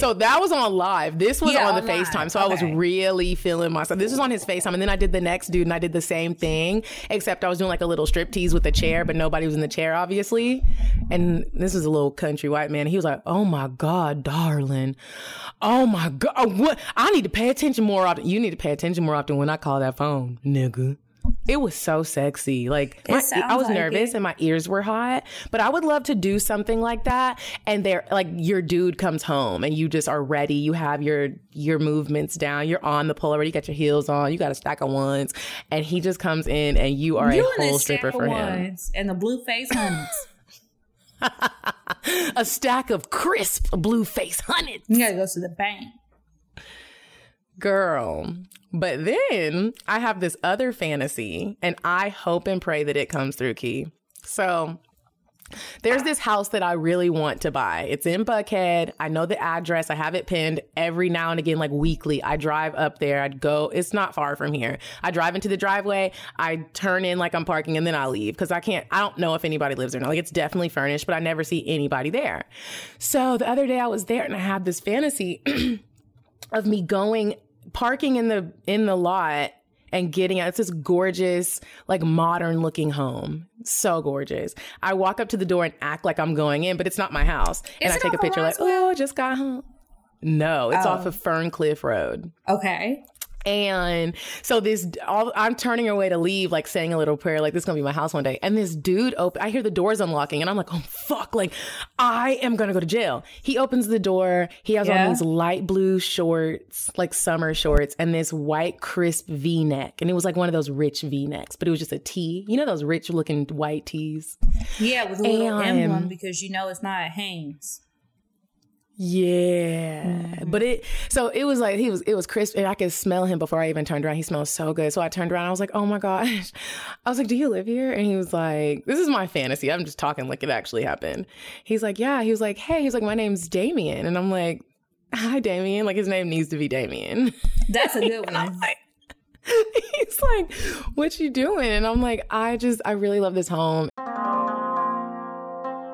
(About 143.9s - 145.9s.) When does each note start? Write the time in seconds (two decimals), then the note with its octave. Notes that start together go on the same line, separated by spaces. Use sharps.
143.97 C4
144.06 A#3
144.16 G#3
144.25 G3
144.33 F3
144.47 G#3
144.76 A#3
145.64 C4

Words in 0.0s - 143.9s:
so that was on live. This was Yeah, on the live. FaceTime. So I was really feeling myself. This was on his FaceTime. And then I did the next dude and I did the same thing, except I was doing like a little strip tease with a chair, but nobody was in the chair, obviously. And this was a little country white man. He was like, Oh my God, darling. Oh my God. What? I need to pay attention more often. You need to pay attention more often when I call that phone, nigga. It was so sexy. Like my, I was like nervous it. and my ears were hot, but I would love to do something like that. And there, like your dude comes home and you just are ready. You have your your movements down. You're on the pole already. You got your heels on. You got a stack of ones, and he just comes in and you are you a whole stripper for him. and the blue face honeys. A stack of crisp blue face honey. you gotta go to the bank. Girl. But then I have this other fantasy, and I hope and pray that it comes through, Key. So there's this house that I really want to buy. It's in Buckhead. I know the address. I have it pinned every now and again, like weekly. I drive up there. I'd go. It's not far from here. I drive into the driveway. I turn in like I'm parking and then I leave because I can't, I don't know if anybody lives there. not Like it's definitely furnished, but I never see anybody there. So the other day I was there and I had this fantasy of me going parking in the in the lot and getting out. It's this gorgeous, like modern looking home. So gorgeous. I walk up to the door and act like I'm going in, but it's not my house. and I take a picture like, Roswell? oh, just got home. No, it's Oh. off of Ferncliff Road. Okay. And so this, all, I'm turning away to leave, like saying a little prayer, like this is gonna be my house one day. And this dude open, I hear the doors unlocking, and I'm like, oh fuck, like I am gonna go to jail. He opens the door. He has Yeah. on these light blue shorts, like summer shorts, and this white crisp V-neck, and it was like one of those rich V-necks, but it was just a tee. You know those rich looking white tees. Yeah, with a little And- emblem because you know it's not a Hanes. Yeah. Mm-hmm. But it so it was like he was it was crisp and I could smell him before I even turned around. He smelled so good. So I turned around, I was like, oh my gosh. I was like, Do you live here? And he was like, This is my fantasy. I'm just talking like it actually happened. He's like, Yeah. He was like, Hey, he's like, My name's Damien. And I'm like, Hi, Damien. Like his name needs to be Damien. That's a good one. Like, he's like, what you doing? And I'm like, I just, I really love this home.